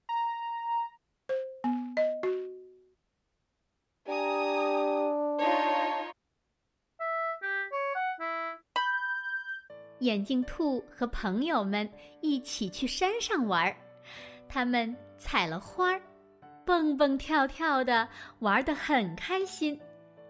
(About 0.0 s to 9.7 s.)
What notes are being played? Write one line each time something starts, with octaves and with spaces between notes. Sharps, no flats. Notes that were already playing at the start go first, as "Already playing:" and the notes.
A#5
C5
B3
D#5
F#4
D4 G4 G#5 A#5 D#6
D#4 F4 C#5 A5
E5
G4
C#5
F#5
E4
B5 G6